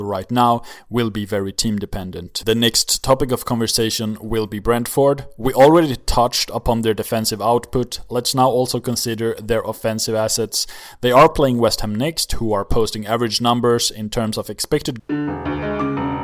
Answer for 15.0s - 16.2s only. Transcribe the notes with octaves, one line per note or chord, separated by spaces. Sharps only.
D3
E1
D2
G#3
C#3 D6
E1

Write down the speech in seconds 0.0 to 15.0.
right now will be very team dependent. The next topic of conversation will be Brentford. We already touched upon their defensive output. Let's now also consider their offensive assets. They are playing West Ham next, who are posting average numbers in terms of expected